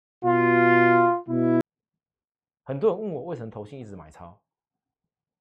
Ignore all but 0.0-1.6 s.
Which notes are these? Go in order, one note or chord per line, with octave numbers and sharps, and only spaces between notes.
B2 F4
B2 E4